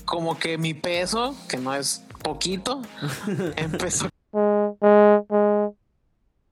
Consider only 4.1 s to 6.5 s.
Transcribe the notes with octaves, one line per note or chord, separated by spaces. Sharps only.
G#3
G#3
G#3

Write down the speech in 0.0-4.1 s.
como que mi peso, que no es poquito, empezó